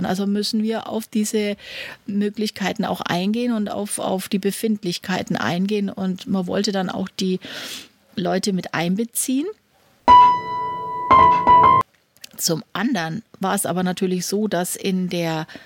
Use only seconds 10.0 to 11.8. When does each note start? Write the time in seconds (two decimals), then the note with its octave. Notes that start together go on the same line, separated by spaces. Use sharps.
10.08 B5
11.11 C6
11.19 B5
11.47 B5
11.63 C6